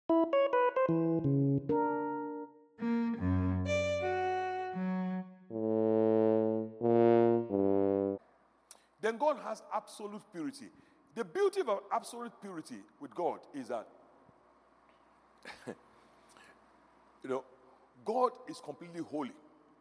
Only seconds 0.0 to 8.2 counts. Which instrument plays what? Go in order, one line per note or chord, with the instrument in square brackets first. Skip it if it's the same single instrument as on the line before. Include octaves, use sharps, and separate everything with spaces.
[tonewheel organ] E4
C#5
B4
C5
E3
C#3
[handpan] D4 A#4
[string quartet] A#3
F#2
D5
F#4
F#3
[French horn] A2
A#2
G2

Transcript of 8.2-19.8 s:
Then God has absolute purity. The beauty of absolute purity with God is that, you know, God is completely holy.